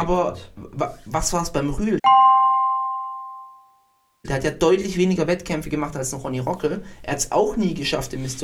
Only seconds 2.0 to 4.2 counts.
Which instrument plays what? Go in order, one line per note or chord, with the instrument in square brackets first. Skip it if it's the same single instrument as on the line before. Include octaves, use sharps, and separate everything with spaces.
[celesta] G5 C6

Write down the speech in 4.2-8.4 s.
Der hat ja deutlich weniger Wettkämpfe gemacht als ein Ronny Rockel. Er hat es auch nie geschafft, den Mr.